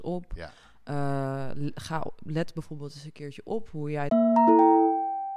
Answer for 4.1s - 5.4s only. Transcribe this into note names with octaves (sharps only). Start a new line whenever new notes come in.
A#3 E5
A#5
E4 A4
G5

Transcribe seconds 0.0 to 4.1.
op. Ja. Eh, ga, let bijvoorbeeld eens een keertje op hoe jij